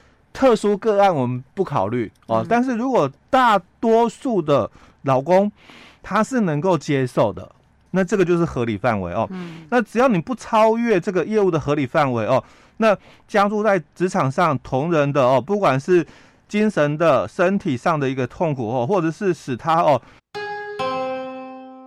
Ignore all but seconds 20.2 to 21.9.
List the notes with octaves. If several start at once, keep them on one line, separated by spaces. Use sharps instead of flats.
G#4
C4